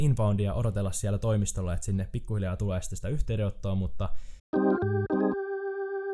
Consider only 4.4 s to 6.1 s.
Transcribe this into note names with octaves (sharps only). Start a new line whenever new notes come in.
G3 C4 D#4 G4
F4
G#2 G4
G3 C4 D#4 G4
G#4
G4